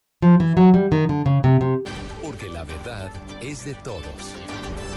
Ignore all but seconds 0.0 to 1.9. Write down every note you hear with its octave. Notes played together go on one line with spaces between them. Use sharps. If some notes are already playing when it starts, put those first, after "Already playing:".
F3
E3
F#3
G3
D#3
D3
C#3
C3
C3